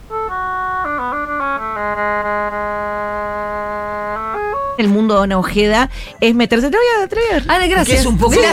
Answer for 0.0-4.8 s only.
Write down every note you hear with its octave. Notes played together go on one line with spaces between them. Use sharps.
A4
F#4
D4
B3
D4
D4
C#4
A3
G#3
G#3
G#3
G#3
A3
G#4
C#5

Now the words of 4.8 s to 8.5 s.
el mundo de Ana Ojeda es meterse. Te voy a traer. Ana, gracias. Que es un poco- la-